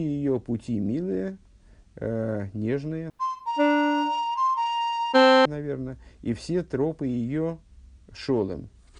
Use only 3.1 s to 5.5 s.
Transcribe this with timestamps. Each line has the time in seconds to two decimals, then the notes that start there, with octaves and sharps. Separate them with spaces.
3.20 C6
3.46 A#5
3.59 D4
4.37 C6
4.56 A#5
5.15 C4 A5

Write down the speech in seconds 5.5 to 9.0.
наверное, и все тропы ее шолом.